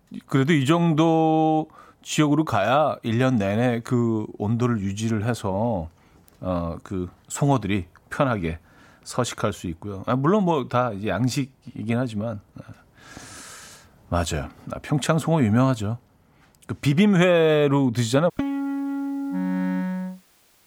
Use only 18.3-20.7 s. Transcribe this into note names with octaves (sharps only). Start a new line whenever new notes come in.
C#4
F#3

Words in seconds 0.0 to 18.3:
그래도 이 정도 지역으로 가야 1년 내내 그 온도를 유지를 해서 어, 그 송어들이 편하게 서식할 수 있고요. 아, 물론 뭐 다 양식이긴 하지만 아, 맞아요. 아, 평창 송어 유명하죠. 그 비빔회로 드시잖아요.